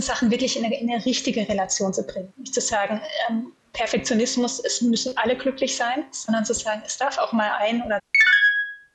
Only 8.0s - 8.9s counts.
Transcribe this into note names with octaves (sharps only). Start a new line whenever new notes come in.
C#7
A6
F#6
G#6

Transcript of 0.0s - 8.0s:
Sachen wirklich in eine, in eine richtige Relation zu bringen. Nicht zu sagen, ähm, Perfektionismus, es müssen alle glücklich sein, sondern zu sagen, es darf auch mal ein oder